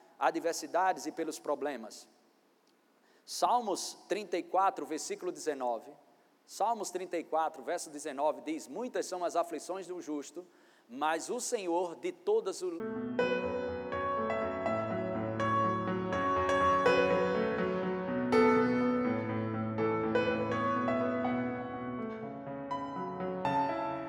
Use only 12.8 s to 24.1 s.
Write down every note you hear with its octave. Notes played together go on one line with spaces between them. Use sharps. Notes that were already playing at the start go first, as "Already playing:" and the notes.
Already playing: B2 A3
B2
F#3 B4
F#2
F#2
F#2 C#5
A3
E5
F#2
A2 E5
F#3
A2
A2 C#5
F#3
F#3
F#2 C#5
F#2
C#5
F#2
F#3 B4
F#3
A3
F#3
F#3
B2
B3 A4
B2
B3
A2
A2
A2
E3 A4
A2
B4
A2
B3 C#5
B2
E5
B3
B2 F#5
B2
B2
A3
C#3
C#3
C#3 B5
F#3
F#3
C#3 A5
E4